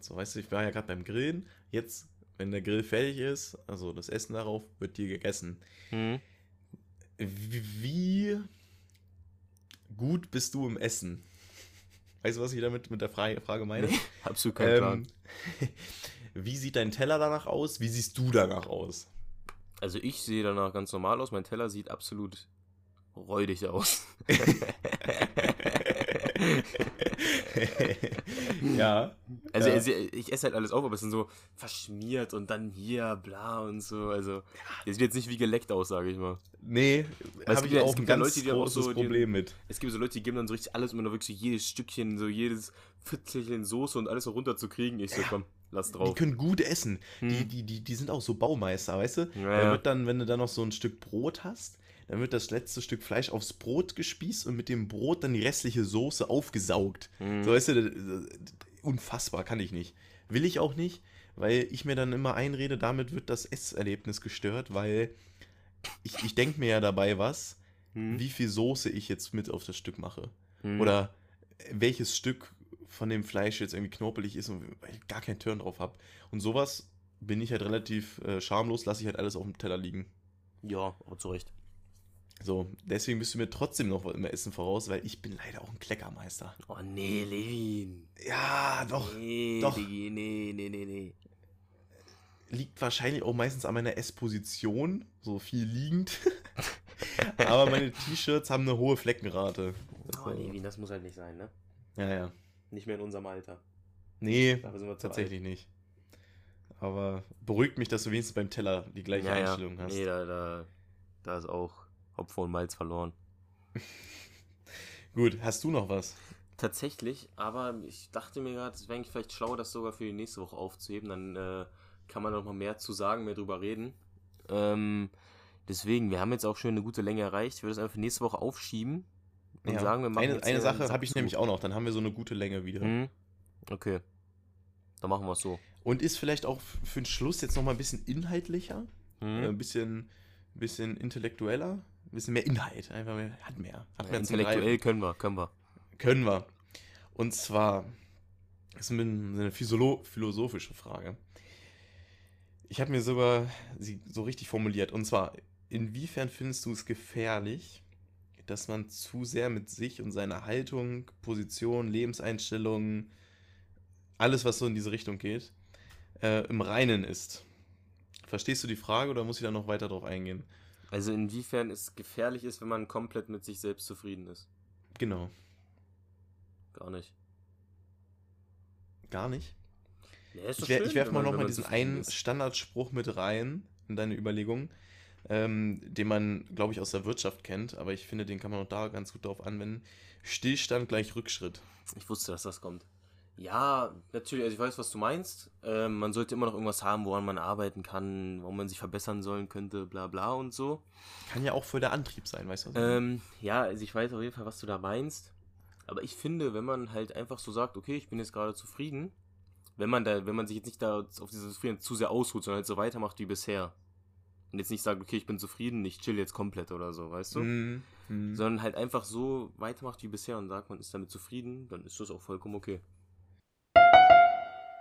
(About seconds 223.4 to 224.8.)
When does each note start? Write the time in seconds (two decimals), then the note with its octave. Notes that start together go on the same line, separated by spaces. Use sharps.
223.76 F5
223.93 F#5
224.10 F5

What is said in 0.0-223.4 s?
So, weißt du, ich war ja gerade beim Grillen. Jetzt, wenn der Grill fertig ist, also das Essen darauf, wird hier gegessen. Mhm. Wie, gut bist du im Essen? Weißt du, was ich damit mit der Frage, Frage meine? Absolut keinen Plan. Ähm, wie sieht dein Teller danach aus? Wie siehst du danach aus? Also ich sehe danach ganz normal aus. Mein Teller sieht absolut räudig aus. ja. Also, ja. ich esse halt alles auf, aber es sind so verschmiert und dann hier, bla und so. Also, der sieht jetzt nicht wie geleckt aus, sage ich mal. Nee, es habe gibt ich ja- auch es ein ganz Leute, die auch großes so- die- Problem mit. Es gibt so Leute, die geben dann so richtig alles, um dann wirklich so jedes Stückchen, so jedes Viertelchen Soße und alles so runterzukriegen. Ich so, komm, lass Die drauf. können gut essen. Die, Hm. die, die, die sind auch so Baumeister, weißt du? Ja, Da wird dann, wenn du dann noch so ein Stück Brot hast, dann wird das letzte Stück Fleisch aufs Brot gespießt und mit dem Brot dann die restliche Soße aufgesaugt. Hm. So, weißt du, unfassbar, kann ich nicht. Will ich auch nicht, weil ich mir dann immer einrede, damit wird das Esserlebnis gestört, weil ich, ich denke mir ja dabei was, Hm. wie viel Soße ich jetzt mit auf das Stück mache. Hm. Oder welches Stück von dem Fleisch jetzt irgendwie knorpelig ist und weil ich gar keinen Turn drauf habe. Und sowas bin ich halt relativ äh, schamlos, lasse ich halt alles auf dem Teller liegen. Ja, aber zu Recht. So, deswegen bist du mir trotzdem noch immer Essen voraus, weil ich bin leider auch ein Kleckermeister. Oh nee, Levin. Ja, doch. Nee, doch. Nee, nee, nee, nee. Liegt wahrscheinlich auch meistens an meiner Essposition, so viel liegend. Aber meine T-Shirts haben eine hohe Fleckenrate. Oh, Levin, das muss halt nicht sein, ne? Ja, ja. Nicht mehr in unserem Alter. Nee, Dafür sind wir tatsächlich nicht. Aber beruhigt mich, dass du wenigstens beim Teller die alt. gleiche Ja, ja. Einstellung hast. Nee, da, da, da ist auch Hopfen und Malz verloren. Gut, hast du noch was? Tatsächlich, aber ich dachte mir gerade, es wäre eigentlich vielleicht schlauer, das sogar für die nächste Woche aufzuheben. Dann äh, kann man noch mal mehr zu sagen, mehr drüber reden. Ähm, deswegen, wir haben jetzt auch schon eine gute Länge erreicht. Ich würde das einfach für nächste Woche aufschieben und Ja. sagen, wir machen eine, jetzt eine Sache habe ich nämlich auch noch, dann haben wir so eine gute Länge wieder. Mhm. Okay. Dann machen wir es so. Und ist vielleicht auch für den Schluss jetzt nochmal ein bisschen inhaltlicher, äh, Mhm. ein bisschen, bisschen intellektueller, ein bisschen mehr Inhalt, einfach mehr, hat mehr. Hat Ja, mehr intellektuell können wir, können wir. Können wir. Und zwar, das ist eine philosophische Frage. Ich habe mir sogar sie so richtig formuliert. Und zwar, inwiefern findest du es gefährlich, dass man zu sehr mit sich und seiner Haltung, Position, Lebenseinstellung, alles, was so in diese Richtung geht, äh, im Reinen ist? Verstehst du die Frage oder muss ich da noch weiter drauf eingehen? Also inwiefern es gefährlich ist, wenn man komplett mit sich selbst zufrieden ist. Genau. Gar nicht. Gar nicht. Ja, Ich, schön, ich werfe mal man- noch wenn mal man diesen einen ist. Standardspruch mit rein in deine Überlegung, ähm, den man, glaube ich, aus der Wirtschaft kennt, aber ich finde, den kann man auch da ganz gut drauf anwenden. Stillstand gleich Rückschritt. Ich wusste, dass das kommt. Ja, natürlich, also ich weiß, was du meinst. Ähm, man sollte immer noch irgendwas haben, woran man arbeiten kann, wo man sich verbessern sollen könnte, bla bla und so. Kann ja auch voll der Antrieb sein, weißt du? Ähm, ja, also ich weiß auf jeden Fall, was du da meinst. Aber ich finde, wenn man halt einfach so sagt, okay, ich bin jetzt gerade zufrieden, wenn man da, wenn man sich jetzt nicht da auf diese Zufriedenheit zu sehr ausruht, sondern halt so weitermacht wie bisher. Und jetzt nicht sagt, okay, ich bin zufrieden, ich chill jetzt komplett oder so, weißt du? Mhm. Mhm. Sondern halt einfach so weitermacht wie bisher und sagt, man ist damit zufrieden, dann ist das auch vollkommen okay.